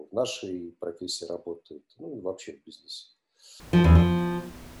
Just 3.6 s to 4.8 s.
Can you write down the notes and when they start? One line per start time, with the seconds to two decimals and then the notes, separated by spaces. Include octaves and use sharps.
3.73 F3
3.84 E2
3.95 F3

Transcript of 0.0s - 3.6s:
в нашей профессии работает, ну и вообще в бизнесе.